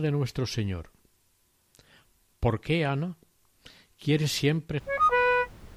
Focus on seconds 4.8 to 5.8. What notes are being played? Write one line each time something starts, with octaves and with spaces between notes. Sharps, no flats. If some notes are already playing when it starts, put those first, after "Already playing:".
C#5
D#6
B4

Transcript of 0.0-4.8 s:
de nuestro Señor. ¿Por qué, Ana? ¿Quieres siempre